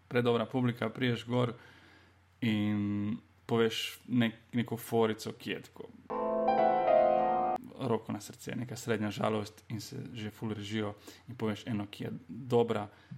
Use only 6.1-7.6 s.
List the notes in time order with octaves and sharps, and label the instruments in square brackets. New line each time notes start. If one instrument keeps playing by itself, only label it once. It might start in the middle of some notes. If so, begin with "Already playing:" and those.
Already playing: [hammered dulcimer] E3 A3 C4 F4
[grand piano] G5
[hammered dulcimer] E3 A3 C4 F4 [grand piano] E5 F#5
[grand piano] D#5 F5
[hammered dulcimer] F3 A#3 D4 F4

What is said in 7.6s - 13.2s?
roko na srce, neka srednja žalost in se že ful režijo in poveš eno, ki je dobra